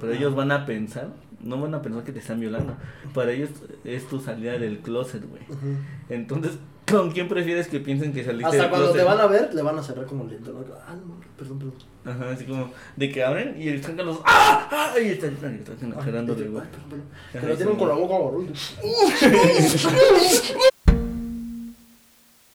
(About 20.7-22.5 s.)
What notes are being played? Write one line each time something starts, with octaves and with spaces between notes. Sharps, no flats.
A#3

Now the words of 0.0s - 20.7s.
Pero ellos van a pensar, no van a pensar que te están violando. Para ellos es tu salida del closet, güey. Entonces, ¿Con quién prefieres que piensen que saliste Hasta cuando te van a ver, le van a cerrar como lento, ¿no? Ah, no, perdón, perdón. Ajá, así como de que abren y están los ¡Ah! ¡Ah! Y están, están generando de igual. Que lo tienen con la boca barullo.